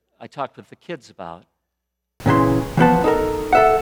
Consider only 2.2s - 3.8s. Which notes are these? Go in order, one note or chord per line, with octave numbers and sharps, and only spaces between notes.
A#2 C#3 E3 C6
E3 F3 B3 A5
D#4 A4 A#4
A4 E5 F#5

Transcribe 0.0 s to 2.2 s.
I talked with the kids about.